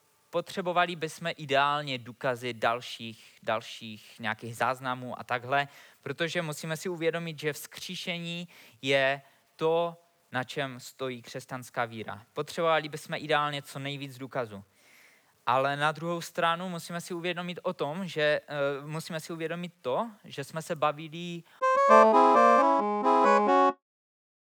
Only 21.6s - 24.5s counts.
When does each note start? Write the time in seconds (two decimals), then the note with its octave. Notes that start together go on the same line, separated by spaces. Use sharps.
21.62 C5
21.76 C#5
21.89 A3 C5 D5
22.12 C4 E4 G#4
22.34 A#3 C5 D5
22.57 C#4 E4
22.79 G#3
23.02 C4 E4 G#4
23.24 G#3 B4 C#5
23.47 C#4 F#4